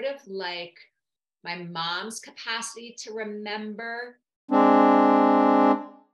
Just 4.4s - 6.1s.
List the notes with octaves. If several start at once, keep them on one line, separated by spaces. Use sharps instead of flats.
G#3 C4 D4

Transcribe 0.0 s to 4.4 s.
of like my mom's capacity to remember